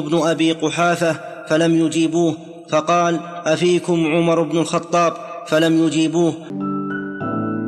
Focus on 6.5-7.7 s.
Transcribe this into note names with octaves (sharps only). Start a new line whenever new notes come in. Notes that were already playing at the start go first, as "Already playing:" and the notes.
Already playing: D3 G3 D4
E6
F#6
A2 E3 B3 D4 E6